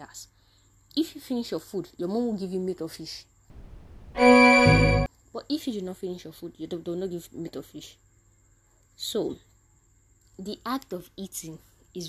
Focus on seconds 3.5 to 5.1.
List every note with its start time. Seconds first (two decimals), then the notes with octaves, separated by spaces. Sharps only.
4.17 B3 C#5 D7
4.66 G#1